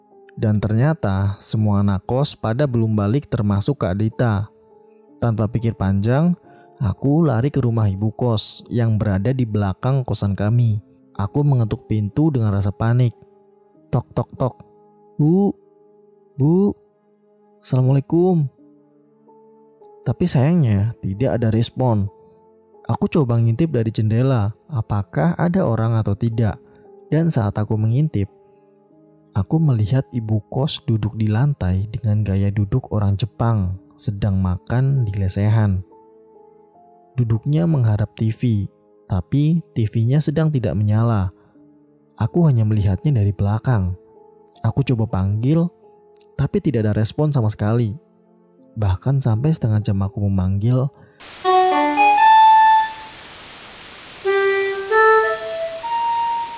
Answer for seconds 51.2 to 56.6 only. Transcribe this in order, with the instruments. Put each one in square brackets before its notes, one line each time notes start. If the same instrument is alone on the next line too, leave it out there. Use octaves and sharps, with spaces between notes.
[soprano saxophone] F#4
D4
G#5
A5
[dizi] G4
A4
E5
A#5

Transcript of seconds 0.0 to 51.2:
Dan ternyata semua anak kos pada belum balik termasuk Kak Dita. Tanpa pikir panjang, Aku lari ke rumah ibu kos yang berada di belakang kosan kami. Aku mengetuk pintu dengan rasa panik. Tok tok tok. Bu, bu, assalamualaikum. Tapi sayangnya tidak ada respon. Aku coba ngintip dari jendela, apakah ada orang atau tidak. Dan saat aku mengintip, aku melihat ibu kos duduk di lantai dengan gaya duduk orang Jepang, sedang makan di lesehan. Duduknya menghadap TV, tapi TV-nya sedang tidak menyala. Aku hanya melihatnya dari belakang. Aku coba panggil, tapi tidak ada respon sama sekali. Bahkan sampai setengah jam aku memanggil,